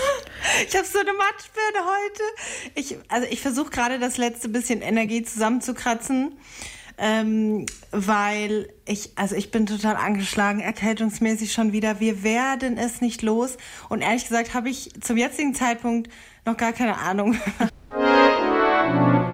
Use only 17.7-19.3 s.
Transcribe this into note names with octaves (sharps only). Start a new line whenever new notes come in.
B3 C#4 G#4 A#4 C5 D#5
A3 D4 E4 F#4
B2 F3 C#4 D4